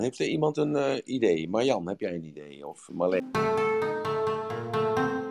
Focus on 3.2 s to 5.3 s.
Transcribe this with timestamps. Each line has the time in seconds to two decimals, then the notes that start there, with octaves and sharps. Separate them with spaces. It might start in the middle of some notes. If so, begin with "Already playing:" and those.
Already playing: C4
3.35 A3
3.57 A4
3.82 D#4
4.05 A3
4.27 A3
4.50 A#2
4.73 A3
4.97 C4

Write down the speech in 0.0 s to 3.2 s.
Heeft er iemand een eh, idee? Marjan, heb jij een idee? Of Ik Marleen?